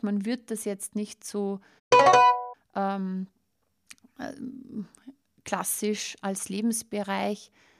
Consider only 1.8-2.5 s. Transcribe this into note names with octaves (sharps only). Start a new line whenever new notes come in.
B4
C#4
F#4
B4